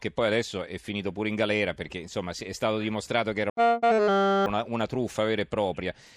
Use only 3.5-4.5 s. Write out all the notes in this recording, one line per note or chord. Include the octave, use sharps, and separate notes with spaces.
A#3
A#3
A3
G#3
G3